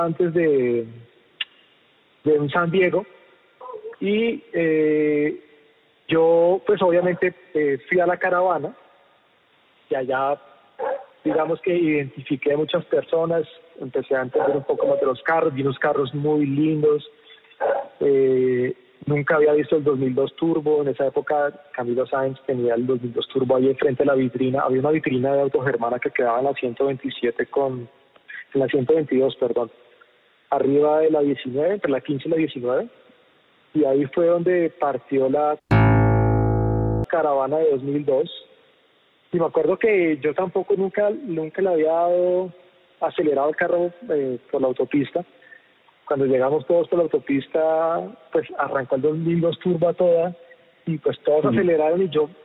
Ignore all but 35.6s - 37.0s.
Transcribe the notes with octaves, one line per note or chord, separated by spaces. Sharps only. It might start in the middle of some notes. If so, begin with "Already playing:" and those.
A1